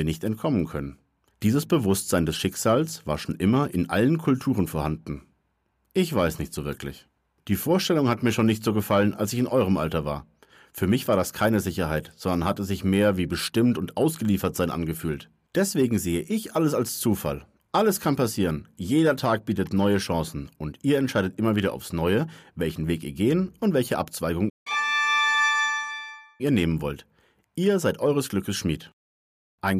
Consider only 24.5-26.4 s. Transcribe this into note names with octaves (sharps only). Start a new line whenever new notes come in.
A5 D6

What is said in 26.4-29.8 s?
ihr nehmen wollt. Ihr seid eures Glückes Schmied. Ein